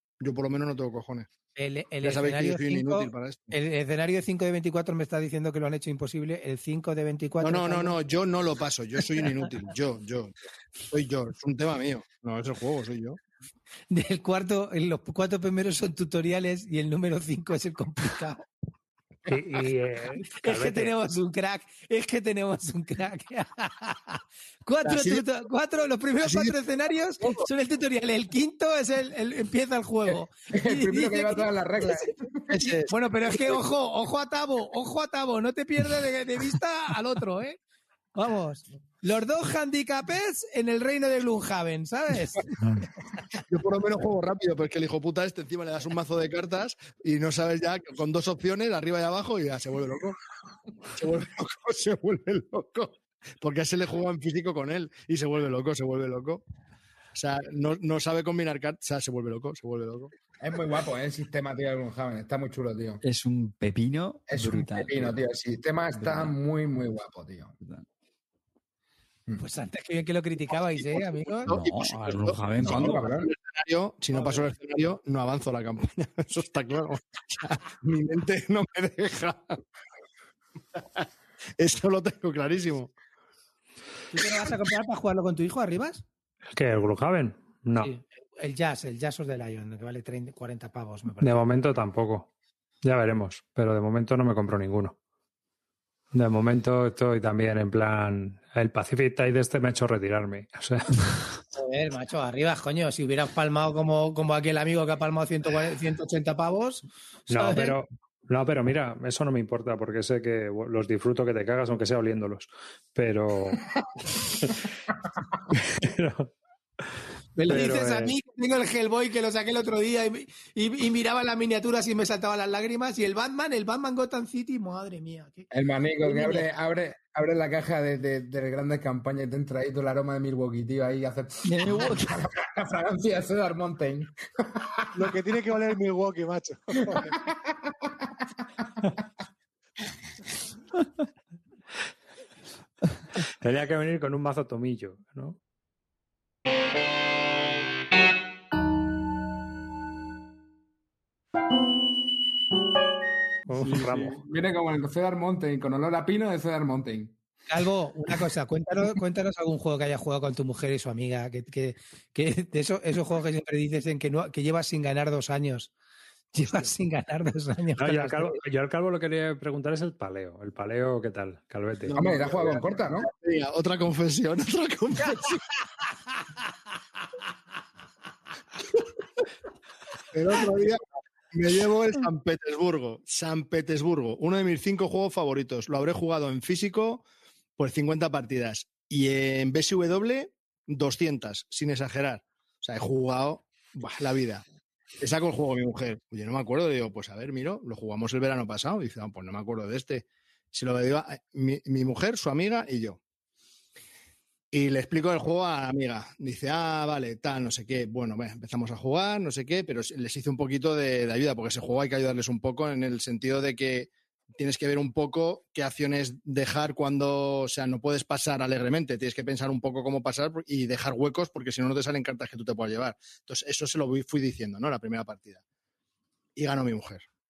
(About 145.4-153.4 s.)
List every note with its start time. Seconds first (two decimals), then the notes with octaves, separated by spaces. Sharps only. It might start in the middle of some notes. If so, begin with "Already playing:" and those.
146.46 C#3 A#3 C4
146.74 C2 D3 C5
147.92 D#2 F#3 F#4
148.52 G1 D#2 F#3 D#4 A5 F#6
151.34 E4 F5 G5
151.50 B3 C4 F#7
152.51 G3 A3 F#4
152.75 C#5 D5 G#5
153.02 A#6